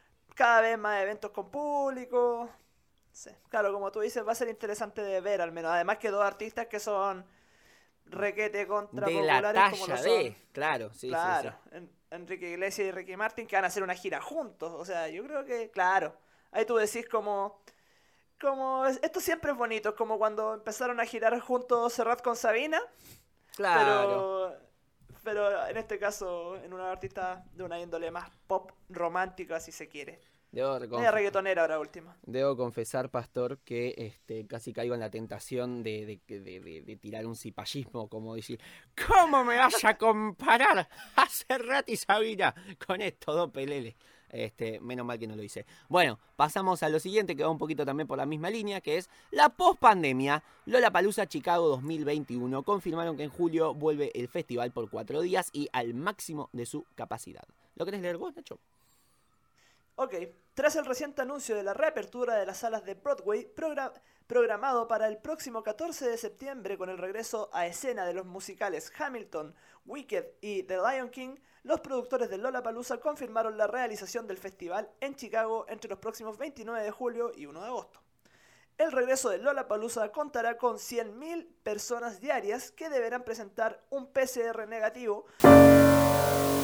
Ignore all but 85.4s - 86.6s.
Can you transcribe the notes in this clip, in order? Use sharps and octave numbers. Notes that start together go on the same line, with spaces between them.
F#1 D5